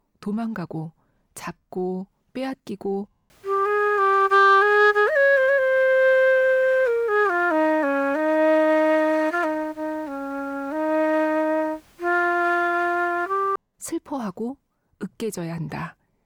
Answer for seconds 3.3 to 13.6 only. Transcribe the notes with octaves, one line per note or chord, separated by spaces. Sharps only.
G4
G#4
G4
G4
G#4
G#4
D#5
C#5
C5
C#5
C5
A#4
G#4
G4
F4
D#4
C#4
D#4
F4
D#4
D#4
C#4
D#4
F4
G4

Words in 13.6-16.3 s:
슬퍼하고 으깨져야 한다.